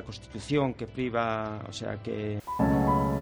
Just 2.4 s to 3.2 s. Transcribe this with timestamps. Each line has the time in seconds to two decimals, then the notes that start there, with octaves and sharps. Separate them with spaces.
2.47 B5
2.59 C#2 B2 F#3 A3 C#4 A5
2.87 B5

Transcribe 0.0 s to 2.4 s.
Constitución que priva o sea que